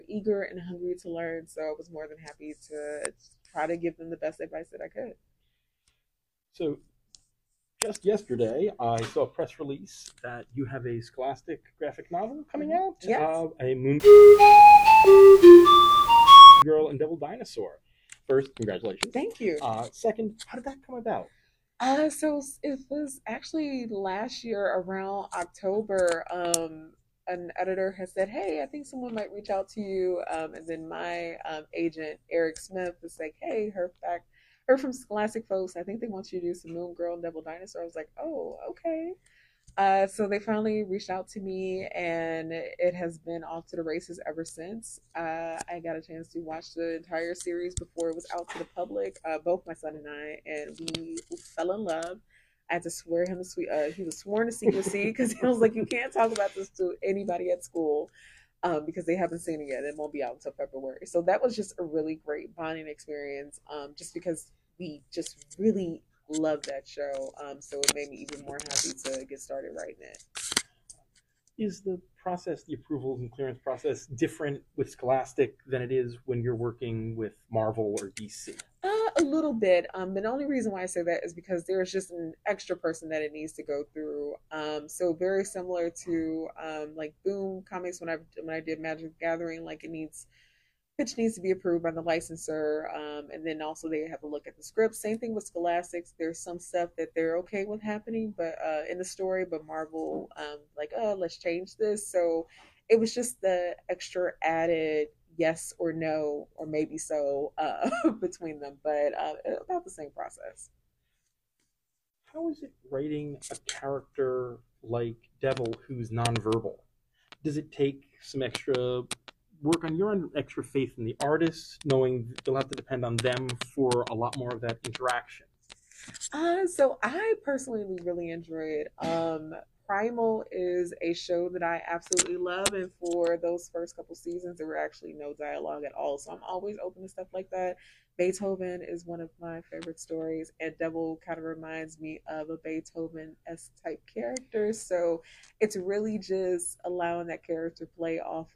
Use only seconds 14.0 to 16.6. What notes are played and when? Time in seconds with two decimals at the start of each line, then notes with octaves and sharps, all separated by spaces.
14.04 G#4
14.39 G#5
14.85 A5
15.06 G4
15.42 F4
15.65 D6
16.08 A#5
16.26 C#6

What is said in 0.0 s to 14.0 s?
eager and hungry to learn. So I was more than happy to try to give them the best advice that I could. So just yesterday, I saw a press release that you have a Scholastic graphic novel coming out, Yes. uh, a Moon